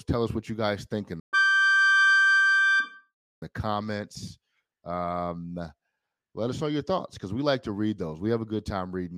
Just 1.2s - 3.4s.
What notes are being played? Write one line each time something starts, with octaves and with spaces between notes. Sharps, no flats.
D6 G6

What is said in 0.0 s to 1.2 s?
Tell us what you guys think in